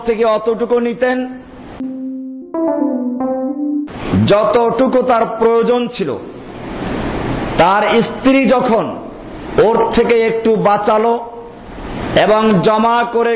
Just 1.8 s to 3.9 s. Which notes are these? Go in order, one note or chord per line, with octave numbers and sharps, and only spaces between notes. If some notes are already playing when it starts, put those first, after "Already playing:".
Already playing: C4
F4
E4
D4
C4
B3
C4
D4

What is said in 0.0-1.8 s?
থেকে অতটুকু নিতেন,